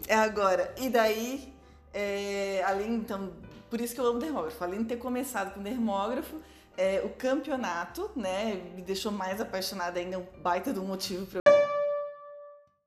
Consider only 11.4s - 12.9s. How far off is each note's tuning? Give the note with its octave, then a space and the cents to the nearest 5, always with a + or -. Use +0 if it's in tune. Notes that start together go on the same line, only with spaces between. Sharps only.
D5 -20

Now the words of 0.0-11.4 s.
é agora. E daí, é, além, então, por isso que eu amo dermógrafo. Além de ter começado com dermógrafo, é, o campeonato, né, me deixou mais apaixonada ainda, é um baita do motivo para